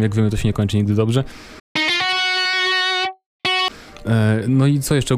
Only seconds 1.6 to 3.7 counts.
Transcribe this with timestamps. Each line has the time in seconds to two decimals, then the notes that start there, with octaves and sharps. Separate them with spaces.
1.76 D#4
1.88 F4
2.00 F#4
3.45 F#4